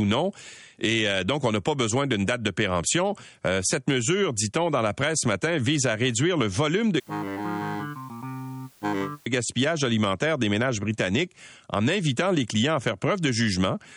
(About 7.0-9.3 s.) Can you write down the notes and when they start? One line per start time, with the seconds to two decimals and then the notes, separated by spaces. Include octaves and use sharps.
7.09 G#2 D#3
7.23 G2 G3
7.37 G#2
7.45 F3
7.61 D#3
7.80 D3
7.96 C3
8.10 A#2
8.23 C3
8.83 G#2 D#3
8.94 G2
9.01 D3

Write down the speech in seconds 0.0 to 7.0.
ou non. Et euh, donc, on n'a pas besoin d'une date de péremption. Euh, cette mesure, dit-on dans la presse ce matin, vise à réduire le volume de